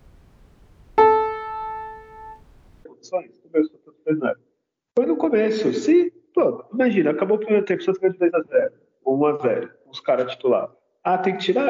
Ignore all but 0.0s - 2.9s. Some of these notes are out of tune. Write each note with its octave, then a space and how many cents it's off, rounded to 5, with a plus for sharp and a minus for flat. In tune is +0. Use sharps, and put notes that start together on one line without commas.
A4 -10